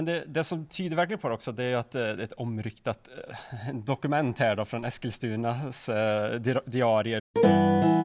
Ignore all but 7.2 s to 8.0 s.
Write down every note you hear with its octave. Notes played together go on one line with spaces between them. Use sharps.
A#4
G2 E3 B3 B4
E3